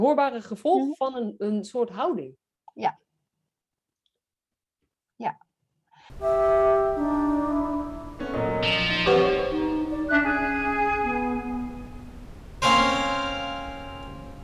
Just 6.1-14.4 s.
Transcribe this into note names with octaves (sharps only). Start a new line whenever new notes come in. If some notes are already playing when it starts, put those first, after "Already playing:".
G4 E5
D4 D#4
E4
A3 B3 C#4
A#2 F#3 D#5
F3
D#4
G3 C4 G4 B4 C#5 F#5
D#4
D5
C#4 D4 E5 F#6
G#4
B3
A#3 C4 C#4 A#4 C5